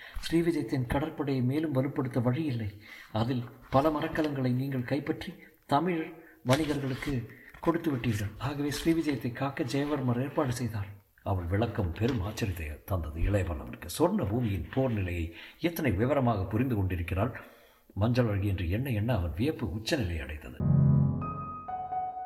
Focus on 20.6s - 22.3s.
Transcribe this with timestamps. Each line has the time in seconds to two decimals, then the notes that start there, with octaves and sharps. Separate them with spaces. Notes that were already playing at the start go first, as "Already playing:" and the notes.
Already playing: F#1 E2 B2 G#3
21.22 D#6
21.68 F#5
21.92 F#5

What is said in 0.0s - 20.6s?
ஸ்ரீவிஜயத்தின் கடற்படையை மேலும் வலுப்படுத்த வழியில்லை. அதில் பல மரக்கலங்களை நீங்கள் கைப்பற்றி தமிழ் வணிகர்களுக்கு கொடுத்து விட்டீர்கள். ஆகவே ஸ்ரீவிஜயத்தை காக்க ஜெயவர்மர் ஏற்பாடு செய்தார். அவள் விளக்கம் பெரும் ஆச்சரியத்தை தந்தது. இளையவல்லவனுக்கு சொர்ண பூமியின் போர் நிலையை எத்தனை விவரமாக புரிந்து கொண்டிருக்கிறாள்? மஞ்சள் அழகி என்று எண்ண எண்ண அவன் வியப்பு உச்சநிலை அடைந்தது.